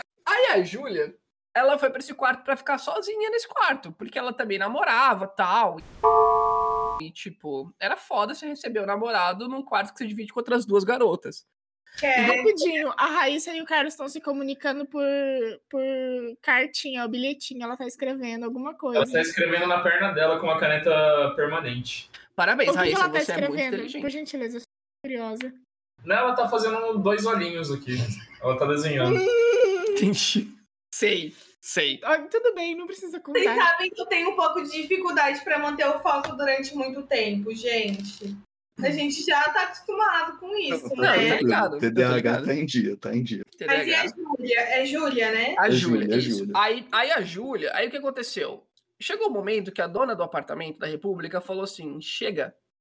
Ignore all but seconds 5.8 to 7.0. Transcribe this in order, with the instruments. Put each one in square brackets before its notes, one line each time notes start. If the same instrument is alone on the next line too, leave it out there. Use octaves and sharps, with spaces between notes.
[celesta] A4 F5 A5 B5 C#6 D6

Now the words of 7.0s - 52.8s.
e tipo, era foda você receber o namorado num quarto que você divide com outras duas garotas. E É, rapidinho, a Raíssa e o Carlos estão se comunicando por, por cartinha, o bilhetinho. Ela tá escrevendo alguma coisa. Ela está escrevendo na perna dela com uma caneta permanente. Parabéns, o que, que Raíssa, ela tá você é muito escrevendo? inteligente. por gentileza, eu sou curiosa. Não, ela tá fazendo dois olhinhos aqui. Ela tá desenhando. Entendi. Sei, sei. Ó, tudo bem, não precisa vocês contar. sabem que eu tenho um pouco de dificuldade pra manter o foco durante muito tempo, gente. A gente já tá acostumado com isso, Não, né? tá ligado, TDAH tá em dia, tá em dia. Mas e a TDAH. Júlia? É Júlia, né? A É Júlia, Júlia, é isso. Júlia. Aí, aí a Júlia, aí o que aconteceu? Chegou o momento que a dona do apartamento da República falou assim: chega,